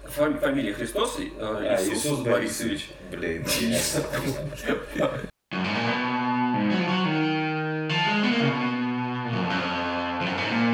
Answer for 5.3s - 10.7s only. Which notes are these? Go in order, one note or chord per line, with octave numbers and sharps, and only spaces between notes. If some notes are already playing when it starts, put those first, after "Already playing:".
F#2
G#2
A#2
B2
G#2
F#3
F3
F#3
D#3
F3
G#3
B3
A#3
C#3
B2
A#2
F#2
F2
F#2
F2
F2
F#2
G#2
A#2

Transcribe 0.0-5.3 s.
Фами- Фамилия Христос, э, А, Иисус, Борисович. Блин.